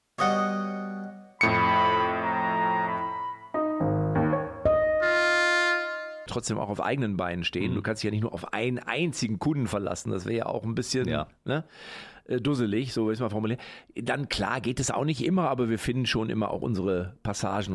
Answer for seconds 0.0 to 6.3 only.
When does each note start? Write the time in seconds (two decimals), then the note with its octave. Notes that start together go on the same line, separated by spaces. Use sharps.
0.19 B2 G3 C#5 D#5 F#5
1.41 F2 A2 B5 C#7
2.23 A#5
2.87 B5
3.54 D#4
3.80 G#1
4.15 D#2
4.33 C#5
4.66 D#5
5.02 F4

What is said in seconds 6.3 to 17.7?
trotzdem auch auf eigenen Beinen stehen. Mhm. Du kannst dich ja nicht nur auf einen einzigen Kunden verlassen. Das wäre ja auch ein bisschen, Ja. ne? Äh, dusselig, so will ich es mal formulieren. Dann klar geht es auch nicht immer, aber wir finden schon immer auch unsere Passagen